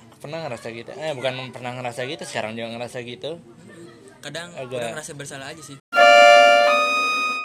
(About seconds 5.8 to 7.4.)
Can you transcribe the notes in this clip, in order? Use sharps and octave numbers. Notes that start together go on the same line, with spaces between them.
D5 F5
D#6